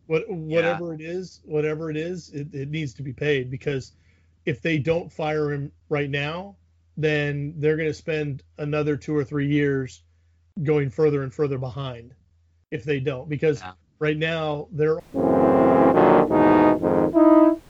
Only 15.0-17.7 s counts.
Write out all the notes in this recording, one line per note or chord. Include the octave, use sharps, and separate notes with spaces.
F#2 A2 C#3 E3 C4
A#1 A#2 D3 D#3 F#3
D#2 G#2 B2 E3 D#4
F2 G#2 D#3
D#4 E4